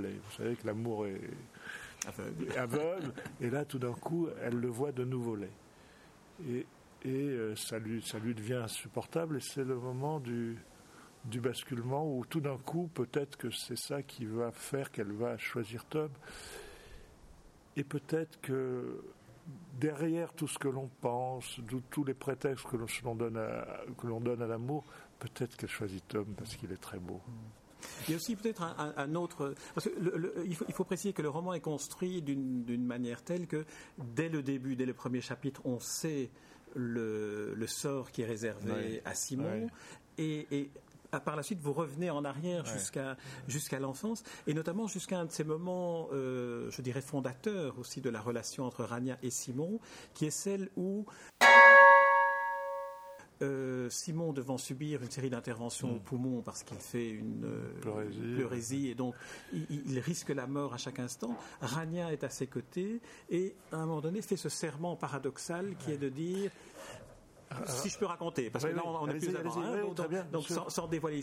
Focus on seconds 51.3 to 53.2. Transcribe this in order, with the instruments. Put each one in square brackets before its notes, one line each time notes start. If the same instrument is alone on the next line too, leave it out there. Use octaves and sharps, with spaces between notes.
[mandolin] C#5 A#5 B5